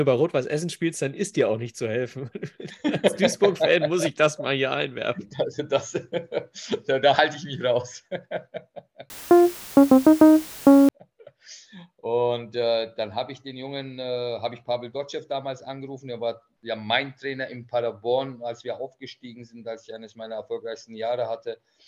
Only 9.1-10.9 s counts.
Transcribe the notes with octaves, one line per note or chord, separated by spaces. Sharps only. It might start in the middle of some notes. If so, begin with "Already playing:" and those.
F4
C#4
C4
D#4
D#4
C#4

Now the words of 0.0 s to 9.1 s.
du bei Rot-Weiß Essen spielst, dann ist dir auch nicht zu helfen. Als Duisburg-Fan muss ich das mal hier einwerfen. Also das, da, da halte ich mich raus.